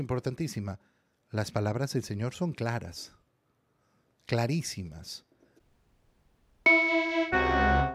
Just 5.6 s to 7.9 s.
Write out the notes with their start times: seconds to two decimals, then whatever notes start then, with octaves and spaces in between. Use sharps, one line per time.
6.66 E4 C#7
7.33 C#2 C3 F#4